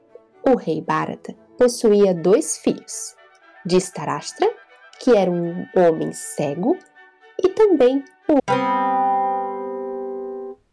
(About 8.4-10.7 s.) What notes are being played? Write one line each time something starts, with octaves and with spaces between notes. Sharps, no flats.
G3 B3 C4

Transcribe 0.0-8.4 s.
O rei Bharata possuía dois filhos, Distarashtra, que era um homem cego e também o